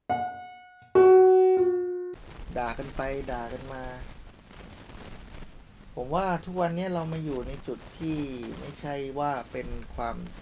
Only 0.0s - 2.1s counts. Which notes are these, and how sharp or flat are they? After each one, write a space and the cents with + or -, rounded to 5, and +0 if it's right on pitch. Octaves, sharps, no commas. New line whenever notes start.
F#5 -30
F#4 +15
F4 +45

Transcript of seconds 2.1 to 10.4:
ด่ากันไปด่ากันมาผมว่าทุกวันนี้เรามาอยู่ในจุดที่ไม่ใช่ว่าเป็นความ